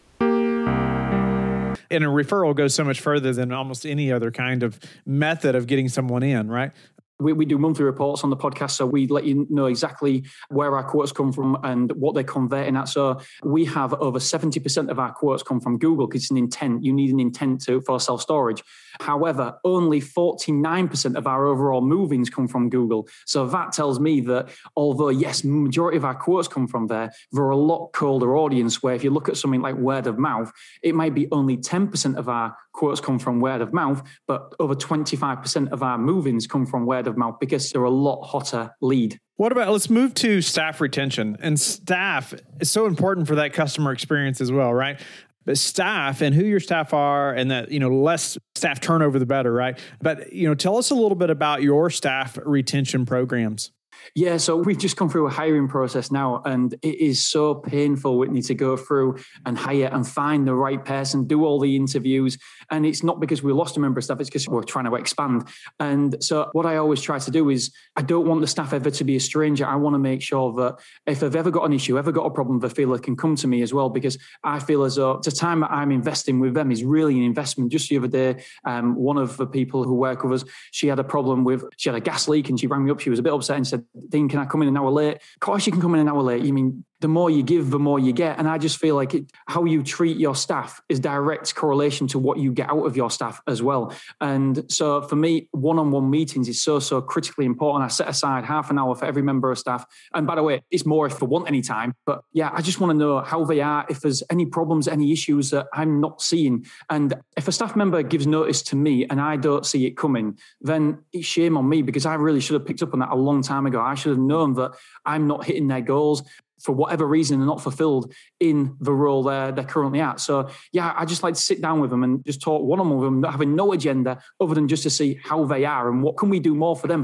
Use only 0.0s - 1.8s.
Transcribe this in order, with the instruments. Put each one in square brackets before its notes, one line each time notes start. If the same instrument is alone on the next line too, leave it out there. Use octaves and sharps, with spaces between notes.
[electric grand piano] A#3 G4
C2
G3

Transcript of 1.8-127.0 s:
And a referral goes so much further than almost any other kind of method of getting someone in, right? We, we do monthly reports on the podcast, so we let you know exactly where our quotes come from and what they're converting at. So we have over 70% of our quotes come from Google because it's an intent. You need an intent to for self storage. However, only 49% of our overall movings come from Google. So that tells me that although, yes, majority of our quotes come from there, they're a lot colder audience where if you look at something like word of mouth, it might be only 10% of our quotes come from word of mouth, but over 25% of our movings come from word of mouth because they're a lot hotter lead. What about let's move to staff retention and staff is so important for that customer experience as well, right? But staff and who your staff are and that you know less staff turnover the better right? But you know tell us a little bit about your staff retention programs yeah, so we've just come through a hiring process now, and it is so painful, Whitney, to go through and hire and find the right person, do all the interviews. And it's not because we lost a member of staff, it's because we're trying to expand. And so, what I always try to do is, I don't want the staff ever to be a stranger. I want to make sure that if they've ever got an issue, ever got a problem, they feel they can come to me as well, because I feel as though the time that I'm investing with them is really an investment. Just the other day, um, one of the people who work with us, she had a problem with, she had a gas leak and she rang me up. She was a bit upset and said, Dean, can I come in an hour late? Of course, you can come in an hour late. You mean the more you give, the more you get. And I just feel like it, how you treat your staff is direct correlation to what you get out of your staff as well. And so for me, one-on-one meetings is so, so critically important. I set aside half an hour for every member of staff. And by the way, it's more if they want any time. But yeah, I just want to know how they are, if there's any problems, any issues that I'm not seeing. And if a staff member gives notice to me and I don't see it coming, then it's shame on me because I really should have picked up on that a long time ago. I should have known that I'm not hitting their goals for whatever reason are not fulfilled in the role they're, they're currently at. So yeah, I just like to sit down with them and just talk one on one with them, having no agenda other than just to see how they are and what can we do more for them?